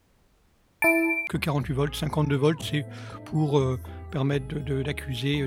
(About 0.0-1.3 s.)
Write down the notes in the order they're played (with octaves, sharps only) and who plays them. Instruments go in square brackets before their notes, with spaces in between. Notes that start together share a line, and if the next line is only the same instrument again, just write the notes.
[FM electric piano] E4 A5 [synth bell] D7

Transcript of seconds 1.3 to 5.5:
que 48 volts. 52 volts, c'est pour euh, permettre d'accuser